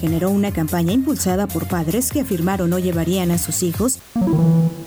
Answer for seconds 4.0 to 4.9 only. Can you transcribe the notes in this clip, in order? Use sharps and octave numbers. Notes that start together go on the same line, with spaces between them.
A#3
F#3
E4
D#3
E3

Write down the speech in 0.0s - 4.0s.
generó una campaña impulsada por padres que afirmaron no llevarían a sus hijos